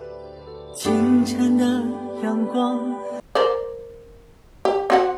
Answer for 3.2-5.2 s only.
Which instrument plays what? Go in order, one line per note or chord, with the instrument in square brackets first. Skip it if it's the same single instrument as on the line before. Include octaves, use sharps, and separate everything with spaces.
[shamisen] A#4 C5 D5
G4
C4 F#4 F#5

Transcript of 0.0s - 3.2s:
清晨的阳光